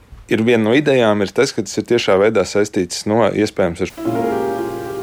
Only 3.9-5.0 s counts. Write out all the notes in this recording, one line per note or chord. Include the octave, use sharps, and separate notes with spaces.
E4
A#2 G#3 C#4 F4
A#4
G#4
G4
F4
G4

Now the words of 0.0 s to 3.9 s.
ir viena no idejām, ir tas, ka tas ir tiešā veidā saistīts no iespējams ar